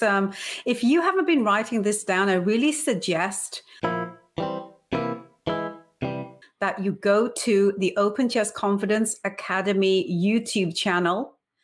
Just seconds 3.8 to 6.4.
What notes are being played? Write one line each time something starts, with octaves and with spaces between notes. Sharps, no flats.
A#2 F3 A#3 E4
E3 G3 C4
C3 E3 A#3 E4
E3 G#3 E4
C3 E3 G3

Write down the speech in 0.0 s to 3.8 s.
Um, if you haven't been writing this down, I really suggest